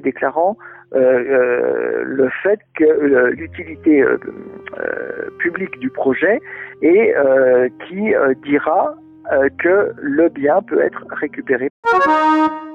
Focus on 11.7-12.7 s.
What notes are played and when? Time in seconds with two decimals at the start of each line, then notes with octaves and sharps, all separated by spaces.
11.86 A#4
11.93 F#4
12.00 C#5
12.06 D#4